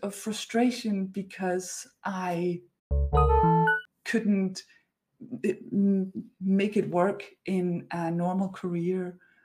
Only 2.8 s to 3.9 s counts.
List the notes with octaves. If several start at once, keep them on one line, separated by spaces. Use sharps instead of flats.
C#2
C#2 D3 A#4 D#6
A4
E3
F#6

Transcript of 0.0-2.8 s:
of frustration because I